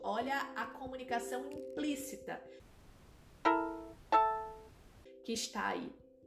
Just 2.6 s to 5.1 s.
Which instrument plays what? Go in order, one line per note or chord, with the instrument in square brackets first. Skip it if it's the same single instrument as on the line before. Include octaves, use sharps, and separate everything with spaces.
[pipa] E4 A4 A#4
A4 E5 A5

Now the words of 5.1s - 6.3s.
que está aí.